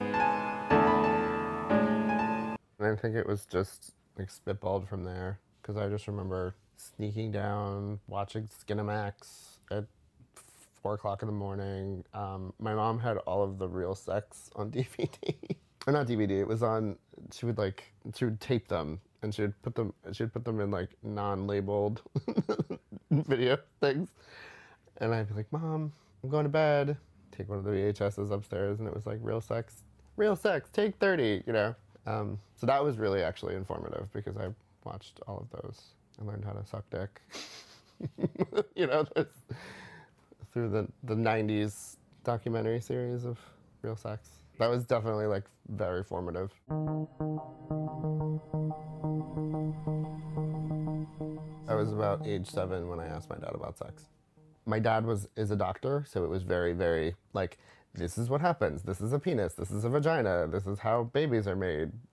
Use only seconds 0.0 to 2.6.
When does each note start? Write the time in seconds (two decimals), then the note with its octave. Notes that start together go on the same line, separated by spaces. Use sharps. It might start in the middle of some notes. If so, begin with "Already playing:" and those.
Already playing: G#2 G#3 B3
0.14 A5
0.20 G#5
0.70 E2 D3 A3 A5
0.87 B5
1.04 A5
1.70 A2 G#3 D4
2.09 G#5
2.19 A5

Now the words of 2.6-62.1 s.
And I think it was just like spitballed from there because I just remember sneaking down, watching Skinemax at four o'clock in the morning. Um, my mom had all of the real sex on DVD. or not DVD, it was on, she would like, she would tape them and she would put them, she would put them in like non-labeled video things. And I'd be like, Mom, I'm going to bed. Take one of the VHSs upstairs and it was like real sex, real sex, take 30, you know? Um, so that was really actually informative because I watched all of those. I learned how to suck dick. you know, through the, the 90s documentary series of real sex. That was definitely like very formative. I was about age seven when I asked my dad about sex. My dad was is a doctor, so it was very, very like this is what happens. This is a penis. This is a vagina. This is how babies are made.